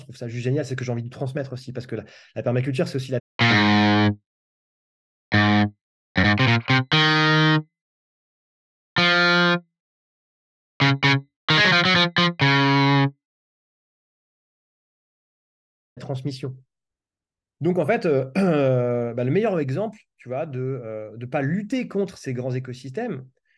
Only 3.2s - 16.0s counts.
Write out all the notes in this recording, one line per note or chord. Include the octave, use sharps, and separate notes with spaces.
A#2
G#2
G#2
F#2
G#2
C3
A#2
C3
D#3
F3
C#3
C#3
D#3
G#3
F#3
F3
F#3
F3
F3
C#3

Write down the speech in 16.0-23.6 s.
transmission. Donc, en fait, bah, le meilleur exemple, tu vois, de ne pas lutter contre ces grands écosystèmes,